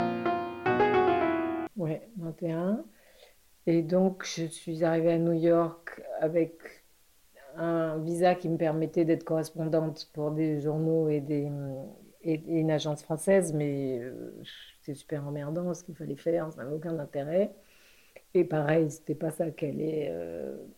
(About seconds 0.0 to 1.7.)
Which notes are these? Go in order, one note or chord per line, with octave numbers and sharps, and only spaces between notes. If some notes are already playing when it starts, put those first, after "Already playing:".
Already playing: A#2 F3 F4
F4
B2 F#4
G#4
F#4
F4
E4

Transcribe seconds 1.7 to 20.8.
Ouais, 21. Et donc, je suis arrivée à New York avec un visa qui me permettait d'être correspondante pour des journaux et, des, et, une agence française, mais euh, c'était super emmerdant ce qu'il fallait faire, ça n'avait aucun intérêt. Et pareil, c'était pas ça qui allait euh,